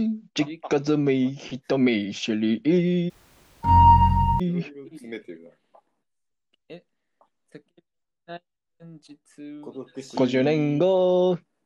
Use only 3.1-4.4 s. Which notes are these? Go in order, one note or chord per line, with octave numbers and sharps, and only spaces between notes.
F1 B1 A#5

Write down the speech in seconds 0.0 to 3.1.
実家住み、人見知り。